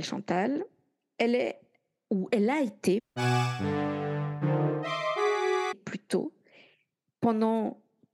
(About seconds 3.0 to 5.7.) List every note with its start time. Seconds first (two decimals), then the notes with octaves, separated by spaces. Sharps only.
3.16 B2 F#5 G#5 D6 E7
3.59 G2 D3
4.41 D3 D#3 F3
4.82 D#5 E5 C6 D6
5.16 F#4 G#4 D6 B6